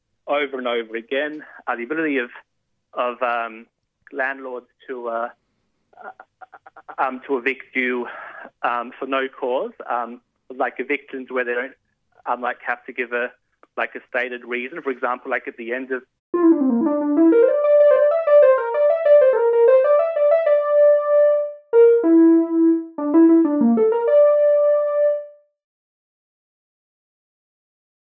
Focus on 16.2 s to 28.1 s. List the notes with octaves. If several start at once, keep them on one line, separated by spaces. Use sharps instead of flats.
F4
E4
D4
C4
A#3
E4
D4
D4
E4
A#4
C5
D5
D5
D5
C5
D5
E5
D5
C5
A#4
D5
E5
D5
C5
A4
A#4
A#4
C5
D5
E5
D5
E5
D5
A#4
E4
D4
E4
E4
D4
A#3
A4
A#4
D5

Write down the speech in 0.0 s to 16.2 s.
over and over again. Uh, the ability of of um, landlords to uh, um, to evict you um, for no cause, um, like evictions where they don't um, like have to give a like a stated reason. For example, like at the end of